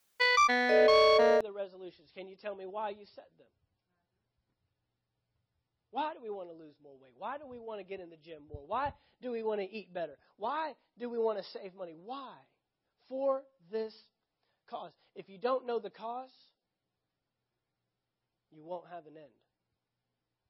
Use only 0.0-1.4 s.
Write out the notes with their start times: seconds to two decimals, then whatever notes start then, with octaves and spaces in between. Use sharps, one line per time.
0.20 B4
0.37 D6
0.49 B3
0.69 A4 D5 D#5
0.88 C#6
1.19 A#3